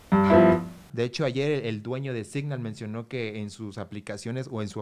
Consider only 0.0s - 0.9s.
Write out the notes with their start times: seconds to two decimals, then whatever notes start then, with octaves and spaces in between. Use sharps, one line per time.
0.12 G2
0.30 F3 B3 E4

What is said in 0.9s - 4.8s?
De hecho, ayer el dueño de Signal mencionó que en sus aplicaciones o en su